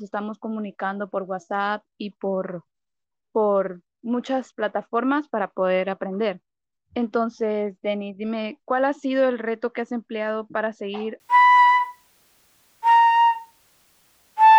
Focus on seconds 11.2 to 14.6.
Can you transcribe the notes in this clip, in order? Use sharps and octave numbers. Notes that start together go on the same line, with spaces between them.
B5
A#5
A5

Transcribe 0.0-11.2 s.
estamos comunicando por WhatsApp y por, por muchas plataformas para poder aprender. Entonces, Denis, dime, ¿cuál ha sido el reto que has empleado para seguir